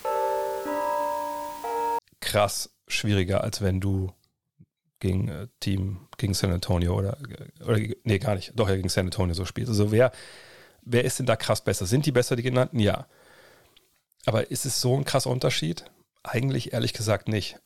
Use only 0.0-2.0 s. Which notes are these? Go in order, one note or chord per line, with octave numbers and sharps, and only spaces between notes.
G4 A#4 C5 D5 A5 E6
D4 D5 A#5 B5
A#4 F5 G#5 A#5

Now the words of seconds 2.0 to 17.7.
krass schwieriger, als wenn du gegen äh, Team, gegen San Antonio oder, oder, nee, gar nicht, doch ja gegen San Antonio so spielt. Also wer, wer ist denn da krass besser? Sind die besser, die genannten? Ja. Aber ist es so ein krasser Unterschied? Eigentlich ehrlich gesagt nicht.